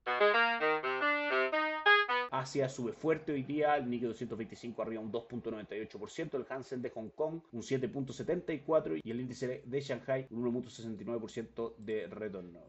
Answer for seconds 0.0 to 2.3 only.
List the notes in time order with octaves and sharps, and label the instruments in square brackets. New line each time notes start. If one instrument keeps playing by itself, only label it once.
[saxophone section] B2
G#3
A#3
D#3
C3
D4
C3
D#4
G#4
B3